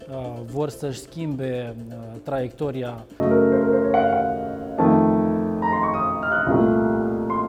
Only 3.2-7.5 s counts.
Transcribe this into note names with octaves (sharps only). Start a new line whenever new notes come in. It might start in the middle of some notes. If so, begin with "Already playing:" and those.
Already playing: F#2 C#3 F#3 A3 D#5
A#4
C5
A#4
C5
C#5
F#5
F5
F#5
F2 D#3 A3 A5
A#5
C6
C#6
D#6
F6
F#6
C2 A#2 A3
C6